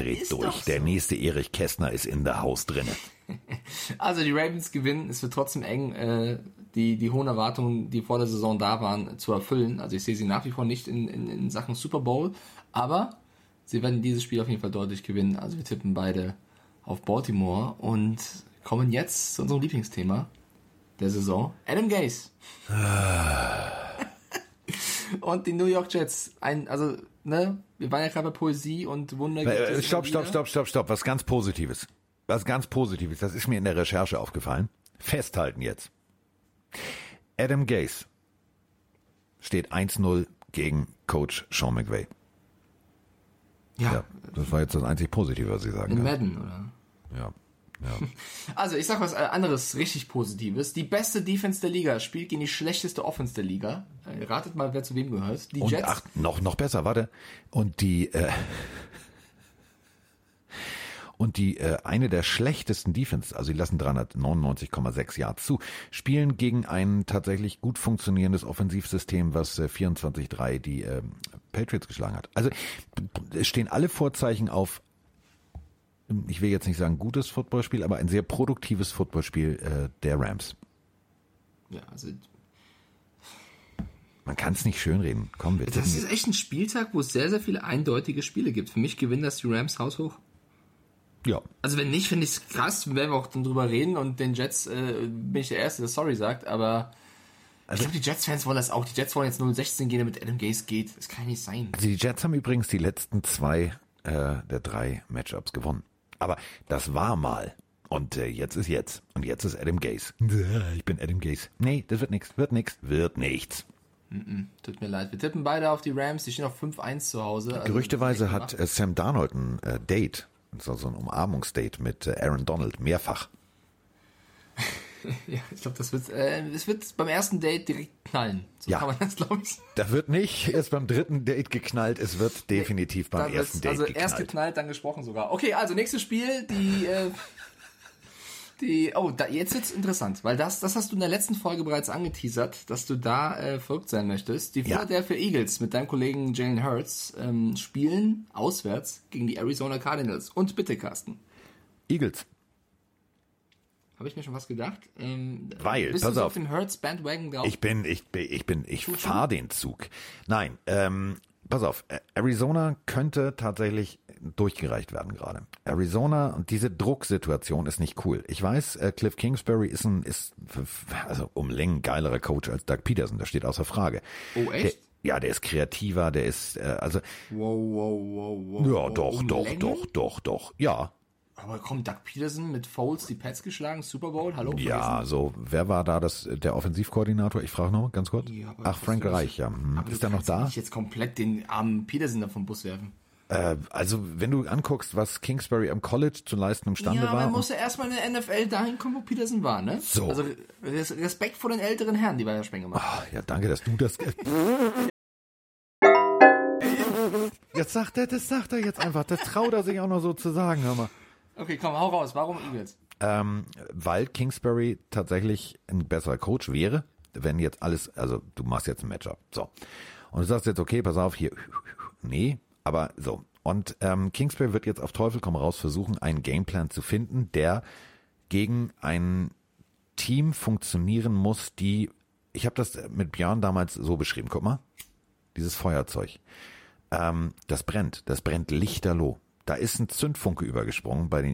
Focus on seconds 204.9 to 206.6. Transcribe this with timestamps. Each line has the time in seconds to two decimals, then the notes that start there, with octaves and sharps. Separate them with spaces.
205.82 D#4 G4 B4 E5 F5 D#6
205.95 B5
206.21 C#4 D#4 F#4 A#4 C5 D#5